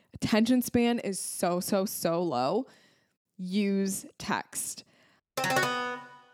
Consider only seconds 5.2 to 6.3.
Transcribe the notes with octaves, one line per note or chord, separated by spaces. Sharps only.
C4
F#3
C4
F#4
B3